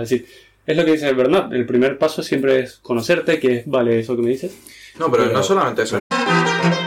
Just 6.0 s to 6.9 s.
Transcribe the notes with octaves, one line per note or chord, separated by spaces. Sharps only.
A#3 C4
E3 B3 G4
G4 A#4
C3 E3
C5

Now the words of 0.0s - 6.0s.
Es decir, es lo que dice Bernat, el primer paso siempre es conocerte, que es, vale, eso que me dices, No, pero, Pero- no solamente eso.